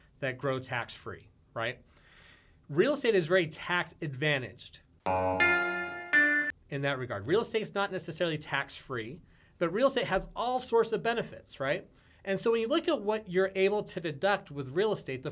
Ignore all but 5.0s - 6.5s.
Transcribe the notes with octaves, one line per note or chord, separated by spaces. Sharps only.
F#2
F4
D4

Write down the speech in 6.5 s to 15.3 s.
in that regard. Real estate is not necessarily tax free, but real estate has all sorts of benefits, right? And so when you look at what you're able to deduct with real estate, the